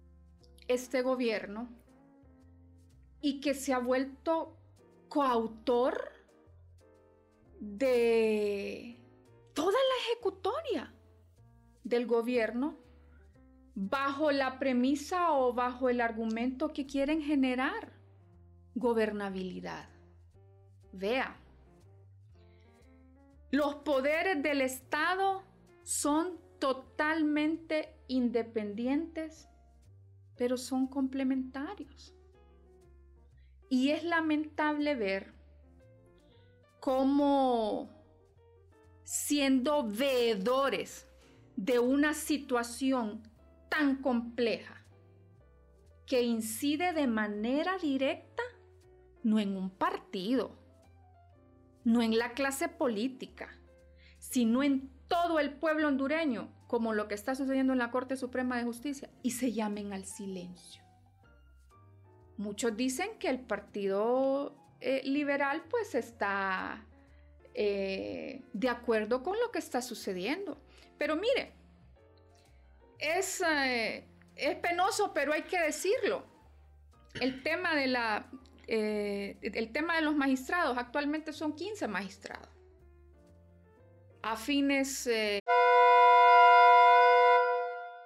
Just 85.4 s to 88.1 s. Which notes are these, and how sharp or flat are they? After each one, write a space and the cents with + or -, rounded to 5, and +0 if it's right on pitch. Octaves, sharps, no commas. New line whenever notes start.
B4 +0 F5 +15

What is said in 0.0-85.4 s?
este gobierno y que se ha vuelto coautor de toda la ejecutoria del gobierno bajo la premisa o bajo el argumento que quieren generar gobernabilidad. Vea, los poderes del Estado son totalmente independientes, pero son complementarios. Y es lamentable ver cómo siendo veedores de una situación tan compleja que incide de manera directa no en un partido, no en la clase política, sino en todo el pueblo hondureño, como lo que está sucediendo en la Corte Suprema de Justicia, y se llamen al silencio. Muchos dicen que el Partido eh, Liberal pues está eh, de acuerdo con lo que está sucediendo. Pero mire, es, eh, es penoso, pero hay que decirlo. El tema de la el tema de los magistrados, actualmente son 15 magistrados afines